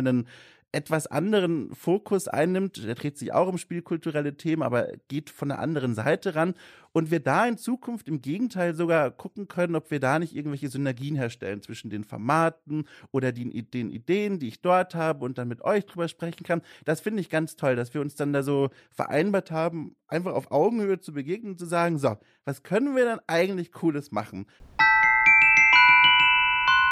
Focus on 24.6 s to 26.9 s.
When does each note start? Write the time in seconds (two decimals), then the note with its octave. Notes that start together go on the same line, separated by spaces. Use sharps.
24.79 A5 E6 G6 B6
25.03 C7
25.26 D7
25.42 E7
25.57 C7
25.73 B5 F#6 D7
25.89 D7
26.04 F#7
26.20 E7
26.68 C6 F#6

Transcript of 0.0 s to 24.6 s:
einen etwas anderen Fokus einnimmt. Der dreht sich auch um spielkulturelle Themen, aber geht von der anderen Seite ran. Und wir da in Zukunft im Gegenteil sogar gucken können, ob wir da nicht irgendwelche Synergien herstellen zwischen den Formaten oder den, den Ideen, die ich dort habe und dann mit euch drüber sprechen kann. Das finde ich ganz toll, dass wir uns dann da so vereinbart haben, einfach auf Augenhöhe zu begegnen und zu sagen, so, was können wir dann eigentlich Cooles machen?